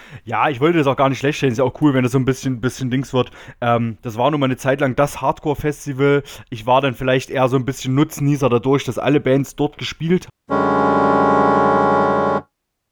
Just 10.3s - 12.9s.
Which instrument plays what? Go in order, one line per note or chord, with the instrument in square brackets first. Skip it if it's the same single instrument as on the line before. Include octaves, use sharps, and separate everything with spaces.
[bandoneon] F#2 D3 G3 G#3 C#4